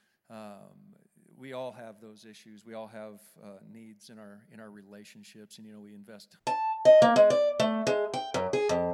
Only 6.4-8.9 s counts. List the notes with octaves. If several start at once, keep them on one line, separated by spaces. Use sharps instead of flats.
A5
D#5
A#3
G#3
D5
A3
G#3
G5
F#2
G#4
F2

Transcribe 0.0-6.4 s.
Um, we all have those issues. We all have uh, needs in our in our relationships, and you know we invest